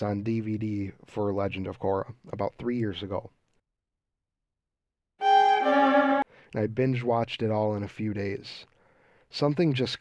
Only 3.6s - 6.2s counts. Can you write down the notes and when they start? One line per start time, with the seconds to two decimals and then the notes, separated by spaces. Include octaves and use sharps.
5.22 G#4 G5
5.64 C#4 D5